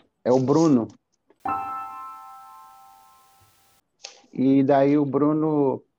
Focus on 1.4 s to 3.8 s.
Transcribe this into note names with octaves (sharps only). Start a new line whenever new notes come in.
G5 A5 C6 E6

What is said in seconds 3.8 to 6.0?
E daí o Bruno